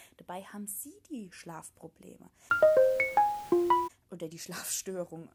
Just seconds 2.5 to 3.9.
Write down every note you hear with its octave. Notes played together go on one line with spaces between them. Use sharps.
F6
D#5
C5
C#7
G#5
F4
B5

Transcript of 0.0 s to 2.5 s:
Dabei haben sie die Schlafprobleme